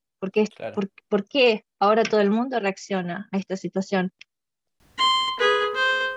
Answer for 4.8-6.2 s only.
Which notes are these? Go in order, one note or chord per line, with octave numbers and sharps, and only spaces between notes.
C6
G#4 B4
C5